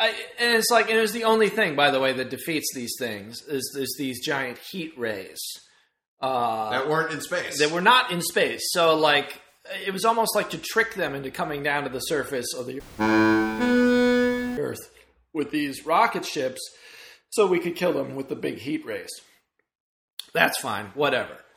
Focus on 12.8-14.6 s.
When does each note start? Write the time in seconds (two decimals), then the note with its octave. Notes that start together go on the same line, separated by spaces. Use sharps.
12.99 A2
13.59 B3